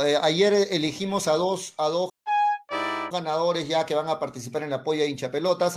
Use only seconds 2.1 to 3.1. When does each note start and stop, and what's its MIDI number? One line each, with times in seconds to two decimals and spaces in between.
2.26 2.54 80
2.70 3.07 44
2.70 3.07 63
2.70 3.07 64
2.70 3.07 67
2.70 3.07 74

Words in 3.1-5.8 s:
ganadores ya que van a participar en la polla de hinchapelotas,